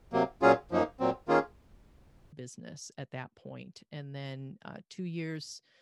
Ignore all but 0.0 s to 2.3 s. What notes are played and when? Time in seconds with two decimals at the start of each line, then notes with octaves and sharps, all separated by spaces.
0.13 C3 F#3 A#3
0.42 A#2 F#3 C#4 F4 G#4
0.71 F#2 F3 A#3 D#4
1.00 A#2 F#3 C4
1.28 D#3 A#3 C#4 F4 G#4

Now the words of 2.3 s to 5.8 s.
business at that point. And then uh, two years,